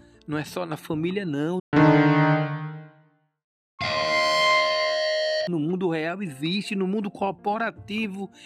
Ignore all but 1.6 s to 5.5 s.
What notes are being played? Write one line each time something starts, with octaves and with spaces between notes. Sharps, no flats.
D3 D#3
D#5 F5 C6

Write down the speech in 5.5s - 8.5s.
No mundo real existe, no mundo corporativo